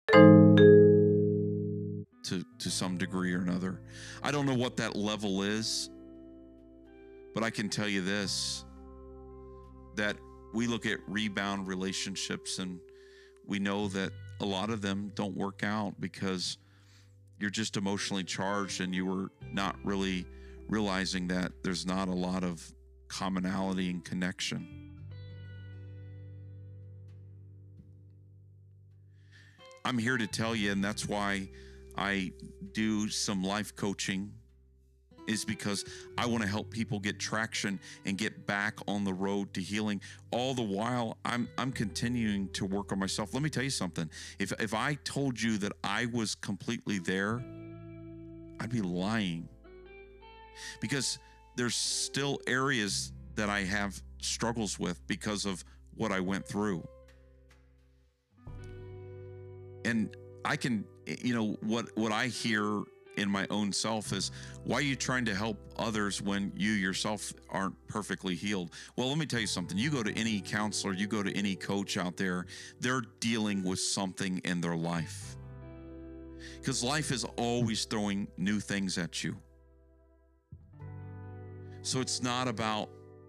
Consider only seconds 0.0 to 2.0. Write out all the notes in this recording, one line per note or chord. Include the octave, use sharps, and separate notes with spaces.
A4
G#2 E3 G#3 D#4 C5
G#4